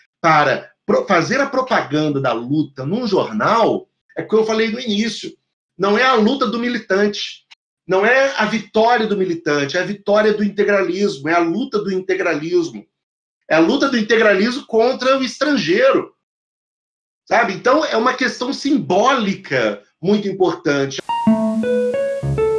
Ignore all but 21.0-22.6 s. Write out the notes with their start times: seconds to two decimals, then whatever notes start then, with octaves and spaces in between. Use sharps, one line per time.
21.09 A#5
21.27 A3
21.63 B4
21.94 C#5
22.23 C#2
22.38 A4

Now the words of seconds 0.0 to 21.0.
para fazer a propaganda da luta num jornal é o que eu falei no início. Não é a luta do militante, não é a vitória do militante, é a vitória do integralismo, é a luta do integralismo. É a luta do integralismo contra o estrangeiro. Sabe? Então, é uma questão simbólica muito importante.